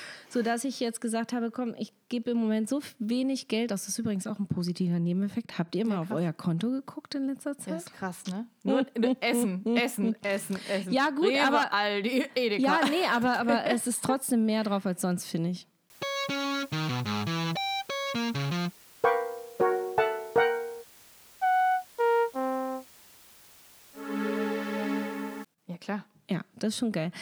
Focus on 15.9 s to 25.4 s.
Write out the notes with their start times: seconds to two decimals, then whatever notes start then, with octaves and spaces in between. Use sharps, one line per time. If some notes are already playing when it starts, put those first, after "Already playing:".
16.03 C#5
16.30 C#4
16.72 D#3
16.89 B2
17.05 G#2
17.27 E3
17.57 G5
17.90 C#5
18.15 A#3
18.35 C#3
18.51 F3
19.04 A#4 B4 F5 G5 C#6 D6
19.60 F#4 A#4 C#5
19.98 A4 E5 F#5 A5
20.36 A#4 F#5 G5
21.42 F#5
21.99 A#4
22.35 C4
23.92 G#3 C#4 A4